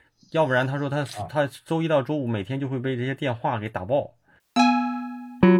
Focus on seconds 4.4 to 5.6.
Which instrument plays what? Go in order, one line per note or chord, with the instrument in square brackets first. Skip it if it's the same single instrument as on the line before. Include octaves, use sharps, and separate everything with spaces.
[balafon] B3 F5 [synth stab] G#5 E6
[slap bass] F#3 [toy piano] F4 F#4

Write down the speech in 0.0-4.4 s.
要不然他说他他周一到周五每天就会被这些电话给打爆，